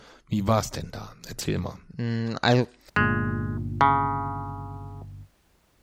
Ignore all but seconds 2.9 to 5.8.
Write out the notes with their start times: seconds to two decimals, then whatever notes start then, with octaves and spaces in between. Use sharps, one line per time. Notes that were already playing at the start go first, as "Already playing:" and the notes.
2.96 G1 A#2 G#3
3.81 C#3